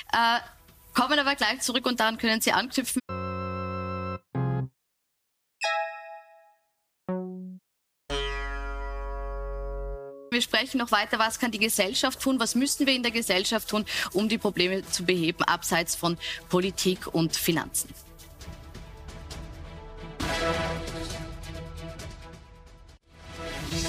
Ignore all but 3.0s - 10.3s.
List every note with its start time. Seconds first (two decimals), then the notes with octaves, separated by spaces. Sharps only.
3.09 F#2 C5 E6
4.35 C2 C3 F3 G#4
5.61 E5 G#5 A#6 D#7 E7
7.09 F#3
8.10 F#1 C#3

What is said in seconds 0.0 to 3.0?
Äh, Kommen aber gleich zurück und daran können Sie anknüpfen.